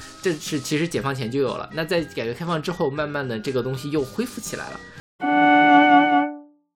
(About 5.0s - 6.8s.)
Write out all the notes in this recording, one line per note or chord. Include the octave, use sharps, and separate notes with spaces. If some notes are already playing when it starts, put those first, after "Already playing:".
D4 F#5